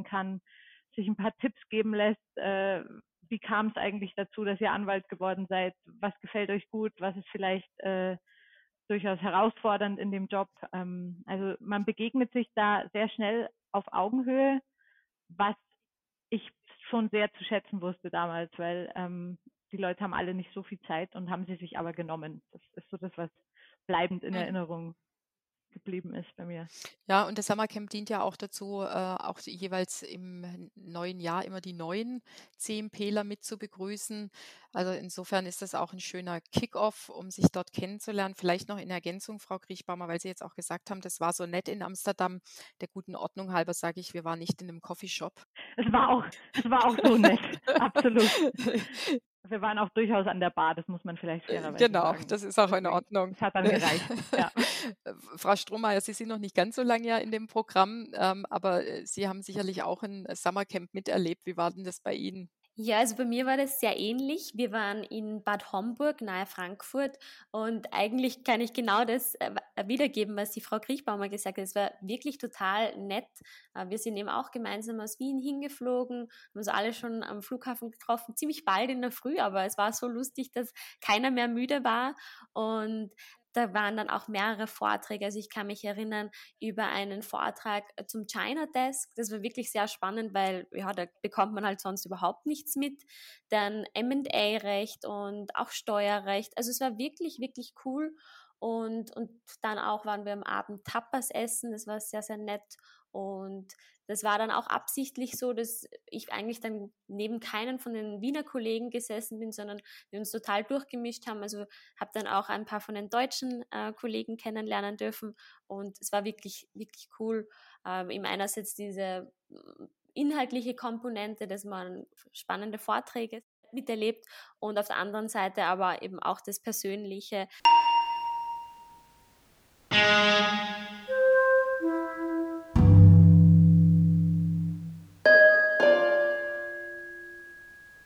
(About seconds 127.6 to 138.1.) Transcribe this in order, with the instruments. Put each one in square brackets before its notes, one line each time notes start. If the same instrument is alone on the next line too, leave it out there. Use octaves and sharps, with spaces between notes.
[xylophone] A#5
[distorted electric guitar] G#3
[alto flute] C5
E4
[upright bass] G2 E3
[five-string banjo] D#5 [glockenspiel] G#6
[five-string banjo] F4 D5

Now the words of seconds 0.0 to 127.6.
kann, sich ein paar Tipps geben lässt, äh, wie kam es eigentlich dazu, dass ihr Anwalt geworden seid, was gefällt euch gut, was ist vielleicht äh, durchaus herausfordernd in dem Job. Ähm, also man begegnet sich da sehr schnell auf Augenhöhe, was ich schon sehr zu schätzen wusste damals, weil ähm, die Leute haben alle nicht so viel Zeit und haben sie sich aber genommen. Das ist so das, was bleibend in mhm. Erinnerung geblieben ist bei mir. Ja, und das Summercamp dient ja auch dazu, äh, auch jeweils im neuen Jahr immer die neuen CMPler mit zu begrüßen. Also insofern ist das auch ein schöner Kick-off, um sich dort kennenzulernen. Vielleicht noch in Ergänzung, Frau Kriechbaumer, weil Sie jetzt auch gesagt haben, das war so nett in Amsterdam. Der guten Ordnung halber sage ich, wir waren nicht in einem Coffeeshop. Es war auch, es war auch so nett, absolut. Wir waren auch durchaus an der Bar, das muss man vielleicht äh, fairerweise genau, sagen. Genau, das ist auch in Ordnung. Das hat dann gereicht, ja. Frau Strohmeier, Sie sind noch nicht ganz so lange ja in dem Programm, ähm, aber äh, Sie haben sicherlich auch ein Summercamp miterlebt. Wie war denn das bei Ihnen? Ja, also bei mir war das sehr ähnlich. Wir waren in Bad Homburg, nahe Frankfurt und eigentlich kann ich genau das äh, wiedergeben, was die Frau Kriechbaumer gesagt hat. Es war wirklich total nett. Äh, wir sind eben auch gemeinsam aus Wien hingeflogen, haben uns alle schon am Flughafen getroffen, ziemlich bald in der Früh, aber es war so lustig, dass keiner mehr müde war und da waren dann auch mehrere Vorträge. Also ich kann mich erinnern über einen Vortrag zum China Desk. Das war wirklich sehr spannend, weil ja, da bekommt man halt sonst überhaupt nichts mit. Dann M&A-Recht und auch Steuerrecht. Also es war wirklich, wirklich cool. Und, und dann auch waren wir am Abend Tapas essen, das war sehr, sehr nett. Und das war dann auch absichtlich so, dass ich eigentlich dann neben keinen von den Wiener Kollegen gesessen bin, sondern wir uns total durchgemischt haben. Also habe dann auch ein paar von den deutschen äh, Kollegen kennenlernen dürfen. Und es war wirklich, wirklich cool. Ähm, Im einerseits diese inhaltliche Komponente, dass man spannende Vorträge miterlebt. Und auf der anderen Seite aber eben auch das Persönliche,